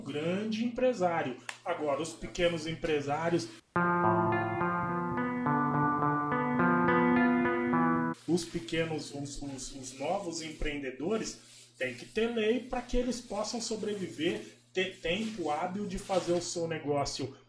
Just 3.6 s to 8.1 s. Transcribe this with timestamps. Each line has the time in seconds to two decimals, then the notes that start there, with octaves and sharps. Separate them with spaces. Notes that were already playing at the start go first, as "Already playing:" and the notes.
3.76 F3
4.04 A2
4.32 F4
4.61 F3
4.89 B3
5.17 B3
5.46 D3
5.74 D3
6.02 D3
6.32 B3
6.59 F3
6.88 B3
7.16 F4
7.45 B3
7.73 E3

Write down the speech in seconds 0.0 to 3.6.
grande empresário. Agora, os pequenos empresários,